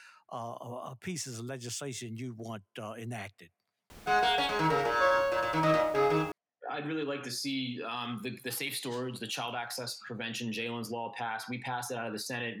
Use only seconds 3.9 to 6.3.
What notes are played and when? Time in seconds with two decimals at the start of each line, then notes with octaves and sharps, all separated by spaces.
4.07 G#3 F#5
4.22 A#3
4.38 C#4
4.49 G#3
4.59 D#3
4.70 C#3 A#4
4.85 A#2
5.00 C#5
5.32 A#2
5.43 A#2
5.53 D#3
5.63 D#3 D#5
5.74 A#2
5.95 C#3 G#4
6.10 D#3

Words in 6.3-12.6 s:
I'd really like to see um, the, the, safe storage, the child access prevention, Jaelynn's law passed. We passed it out of the Senate.